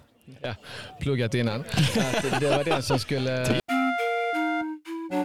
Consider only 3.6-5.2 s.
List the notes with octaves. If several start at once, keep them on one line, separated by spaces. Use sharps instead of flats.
C4 F5
A#4
D#4
E4
F#3 D4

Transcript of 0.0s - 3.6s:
ja, pluggat innan. Att det var den som skulle,